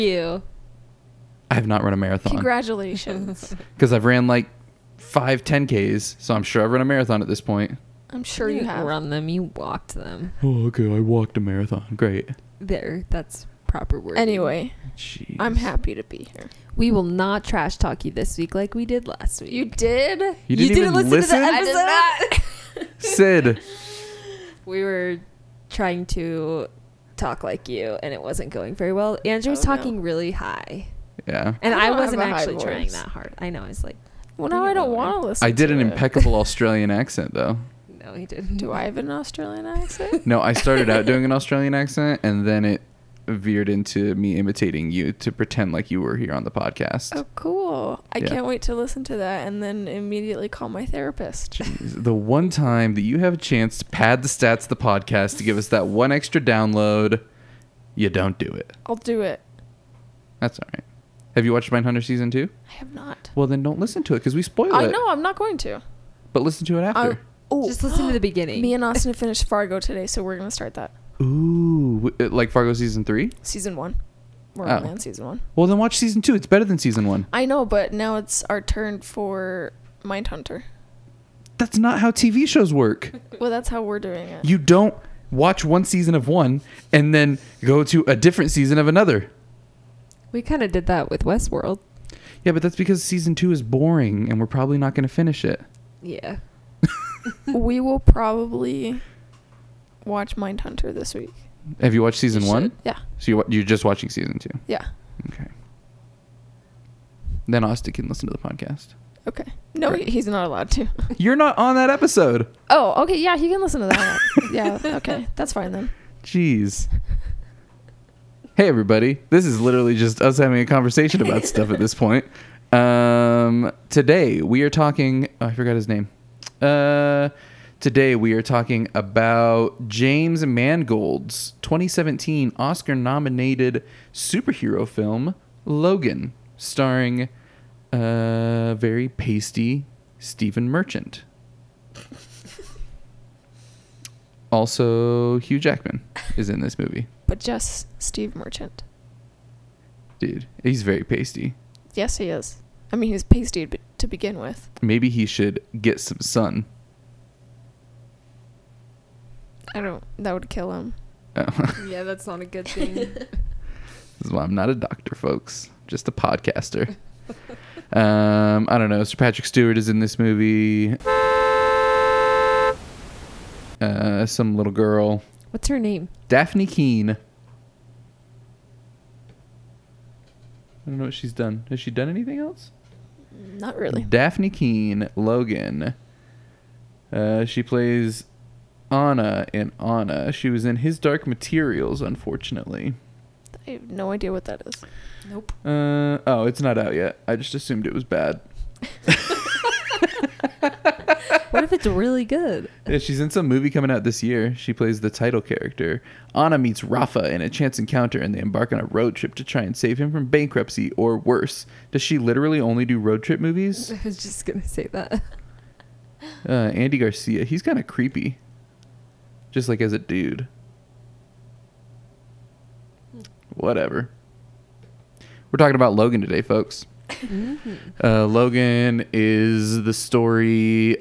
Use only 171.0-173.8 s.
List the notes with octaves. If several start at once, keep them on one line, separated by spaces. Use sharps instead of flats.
A4 C5